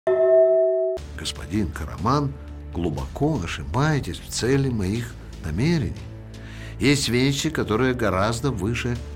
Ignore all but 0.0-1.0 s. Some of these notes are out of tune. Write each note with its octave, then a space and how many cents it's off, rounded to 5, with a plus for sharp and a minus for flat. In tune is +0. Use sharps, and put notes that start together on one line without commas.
F#4 +30 E5 -25